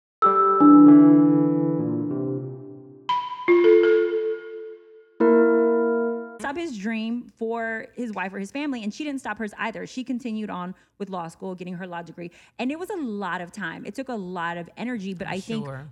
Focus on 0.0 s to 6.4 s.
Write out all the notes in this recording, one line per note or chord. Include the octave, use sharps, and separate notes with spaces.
G3 G4 A4 E6
E3 D4
D3 E3
A#2
C3
B5
F4
A4
A4
A#3 E4 A#4